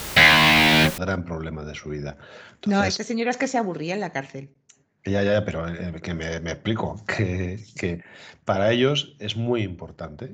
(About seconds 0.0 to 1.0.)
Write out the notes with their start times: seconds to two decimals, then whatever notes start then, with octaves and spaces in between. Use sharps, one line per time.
0.17 D#2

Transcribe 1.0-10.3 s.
gran problema de su vida. no, este señor es que se aburría en la cárcel. Ya, ya, pero eh, que me, explico, que, para ellos es muy importante.